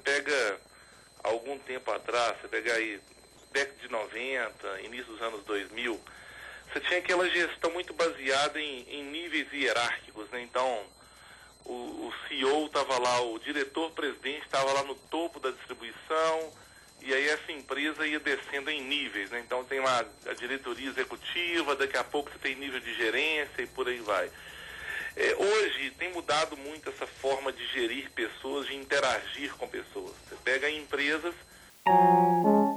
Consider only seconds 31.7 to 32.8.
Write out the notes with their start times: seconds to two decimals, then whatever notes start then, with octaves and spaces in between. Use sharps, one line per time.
31.87 F3 F#3 G#5 A#5
32.44 G#3 C#4 A5